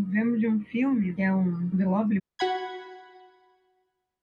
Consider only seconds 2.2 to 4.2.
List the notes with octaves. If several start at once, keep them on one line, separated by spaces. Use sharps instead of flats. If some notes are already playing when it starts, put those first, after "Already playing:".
F#4 F#5 B5 G#6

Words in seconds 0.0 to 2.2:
lembro de um filme, que é um The Lovely